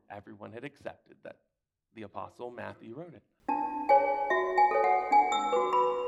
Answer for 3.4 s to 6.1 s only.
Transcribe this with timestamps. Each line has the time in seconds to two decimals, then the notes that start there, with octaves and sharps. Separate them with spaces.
3.48 D4 A5
3.89 G#4 C#5 G#5
4.30 F#4 E5
4.58 G#5
4.71 A4 C#5
4.84 F#5
5.11 D4 G#5
5.32 E6
5.52 F#4 B4 D6
5.73 B5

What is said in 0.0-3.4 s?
everyone had accepted that the Apostle Matthew wrote it.